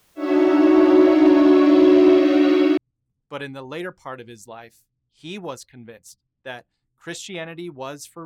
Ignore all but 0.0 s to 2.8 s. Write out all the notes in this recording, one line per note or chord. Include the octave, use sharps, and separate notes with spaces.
D4 D#4 F#4 C#5 E5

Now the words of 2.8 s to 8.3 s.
But in the later part of his life, he was convinced that Christianity was for